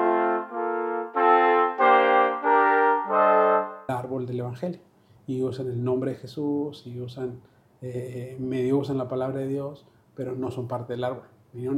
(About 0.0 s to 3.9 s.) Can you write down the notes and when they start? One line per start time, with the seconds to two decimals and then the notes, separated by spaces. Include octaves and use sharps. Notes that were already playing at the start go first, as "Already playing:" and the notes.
Already playing: A3 C4 F4
0.50 A#3 F4 A4
1.14 C4 F4 A4
1.78 A#3 D4 G4 C5 G5
2.42 D4 G4 A#4
3.06 G3 D4 A4 C5 D#5